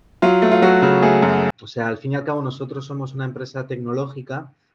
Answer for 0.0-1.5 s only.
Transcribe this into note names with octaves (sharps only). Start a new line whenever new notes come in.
F#3 F4
A3
F4
F#3 F#4
C#3
A3 G#4
F#2